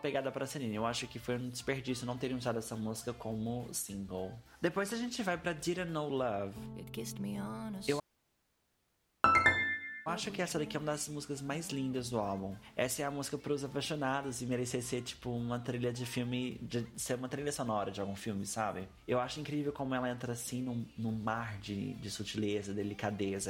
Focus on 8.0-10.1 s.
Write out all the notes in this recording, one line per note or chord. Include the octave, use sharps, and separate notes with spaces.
E6
C7
A6